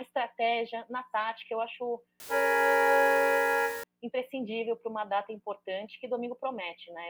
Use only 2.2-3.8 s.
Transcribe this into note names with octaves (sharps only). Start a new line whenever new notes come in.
C#4 G#4 A#4 C#5 G#5 B5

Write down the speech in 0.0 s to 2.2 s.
estratégia, na tática. Eu acho